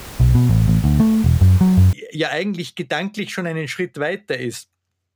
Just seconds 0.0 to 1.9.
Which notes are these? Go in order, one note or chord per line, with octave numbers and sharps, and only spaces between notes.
B1
B2
A1
A1
D2
A3
E1
F#2
F#3
F#2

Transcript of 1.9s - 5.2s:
ja eigentlich gedanklich schon einen Schritt weiter ist.